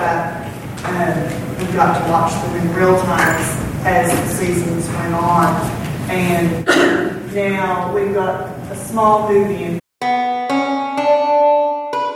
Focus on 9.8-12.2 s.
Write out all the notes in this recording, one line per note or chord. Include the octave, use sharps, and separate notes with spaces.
B3
C#4
D4
B4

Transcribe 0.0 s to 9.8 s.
up. Um, we got to watch them in real time as the seasons went on. And now we've got a small Whovian